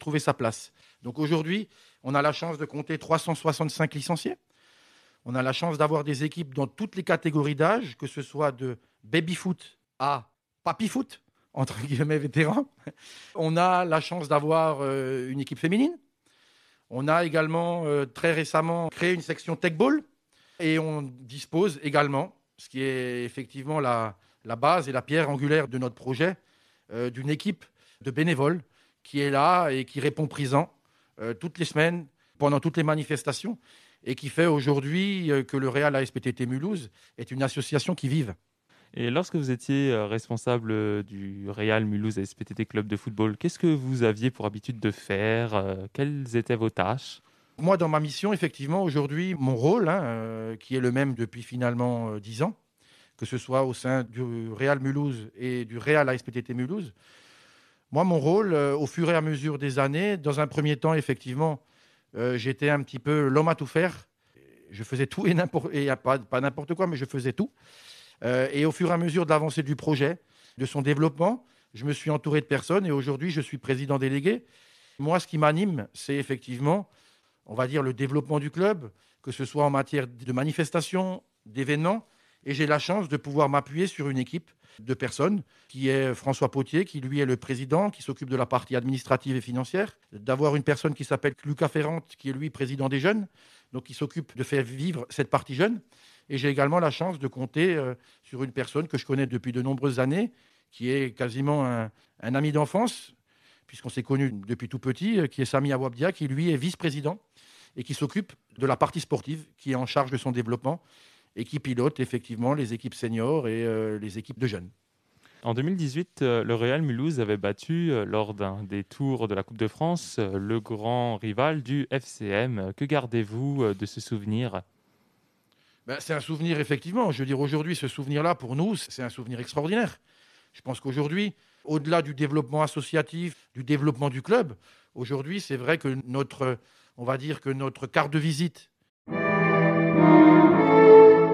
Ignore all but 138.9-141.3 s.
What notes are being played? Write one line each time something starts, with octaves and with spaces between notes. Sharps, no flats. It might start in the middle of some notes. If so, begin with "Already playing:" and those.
E3 G#3 G4 D5
E3 G3 D#4 F4
E3 C#4 A4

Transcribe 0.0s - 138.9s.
trouver sa place. Donc aujourd'hui, on a la chance de compter 365 licenciés. On a la chance d'avoir des équipes dans toutes les catégories d'âge, que ce soit de baby-foot à papy-foot, entre guillemets vétérans. On a la chance d'avoir euh, une équipe féminine. On a également euh, très récemment créé une section tech ball et on dispose également, ce qui est effectivement la, base et la pierre angulaire de notre projet, euh, d'une équipe de bénévoles qui est là et qui répond présent toutes les semaines pendant toutes les manifestations et qui fait aujourd'hui euh, que le Real ASPTT Mulhouse est une association qui vive. Et lorsque vous étiez euh, responsable euh, du Real Mulhouse ASPTT Club de football, qu'est-ce que vous aviez pour habitude de faire Quelles étaient vos tâches? Moi, dans ma mission, effectivement, aujourd'hui, mon rôle, hein, qui est le même depuis finalement dix ans, que ce soit au sein du Real Mulhouse et du Real ASPTT Mulhouse, moi, mon rôle, au fur et à mesure des années, dans un premier temps, effectivement, euh, j'étais un petit peu l'homme à tout faire. Je faisais tout et n'importe pas n'importe quoi, mais je faisais tout. Euh, et au fur et à mesure de l'avancée du projet, de son développement, je me suis entouré de personnes et aujourd'hui, je suis président délégué. Moi, ce qui m'anime, c'est effectivement, on va dire, le développement du club, que ce soit en matière de manifestations, d'événements. Et j'ai la chance de pouvoir m'appuyer sur une équipe de personnes, qui est François Potier, qui lui est le président, qui s'occupe de la partie administrative et financière, d'avoir une personne qui s'appelle Lucas Ferrante, qui est lui président des jeunes, donc qui s'occupe de faire vivre cette partie jeune. Et j'ai également la chance de compter euh, sur une personne que je connais depuis de nombreuses années, qui est quasiment un, ami d'enfance, puisqu'on s'est connus depuis tout petit, euh, qui est Sami Awabdia, qui lui est vice-président et qui s'occupe de la partie sportive, qui est en charge de son développement et qui pilote effectivement les équipes seniors et euh, les équipes de jeunes. En 2018, euh, le Real Mulhouse avait battu, euh, lors d'un des tours de la Coupe de France, le grand rival du FCM. Que gardez-vous de ce souvenir? Ben, C'est un souvenir, effectivement. Je veux dire, aujourd'hui, ce souvenir-là, pour nous, c'est un souvenir extraordinaire. Je pense qu'aujourd'hui, au-delà du développement associatif, du développement du club, aujourd'hui, c'est vrai que notre, on va dire que notre carte de visite